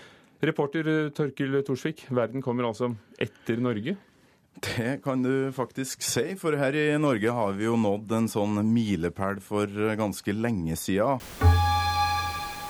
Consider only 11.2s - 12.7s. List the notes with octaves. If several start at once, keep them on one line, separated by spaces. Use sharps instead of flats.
F2 G#5 D6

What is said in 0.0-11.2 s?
Reporter eh, Torkil Torsvik, verden kommer altså etter Norge. Det kan du faktisk si, for her i Norge har vi jo nådd en sånn milepæl for ganske lenge siden.